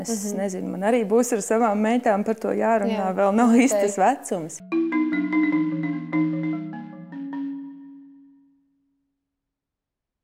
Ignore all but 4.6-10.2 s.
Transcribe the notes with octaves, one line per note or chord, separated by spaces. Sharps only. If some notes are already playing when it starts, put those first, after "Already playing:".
Already playing: F#3
B3 E4
B3 D#4
F#3 D4
D4 D#4
D4
E3 D#4
E3
D4
B3
E3 D#4
E3
D#4
G3
A#3
F3
C#4
C#4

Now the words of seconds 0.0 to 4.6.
Es mm -hmm. nezinu, man arī būs ar savām meitām par to jārunā. Jā, vēl nav īsti tas vecums.